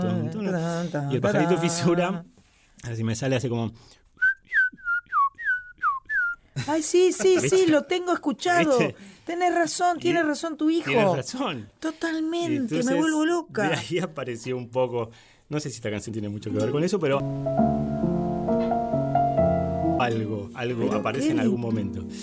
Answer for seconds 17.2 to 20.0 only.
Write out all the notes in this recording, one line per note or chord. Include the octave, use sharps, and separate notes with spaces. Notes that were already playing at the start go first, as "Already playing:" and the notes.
Already playing: C#3 E5
E5
D2 F5
F3
A#3 E5
F5
C#3 E5
F5
F2 E5
E3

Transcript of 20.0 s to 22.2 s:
algo, algo Pero aparece en algún momento.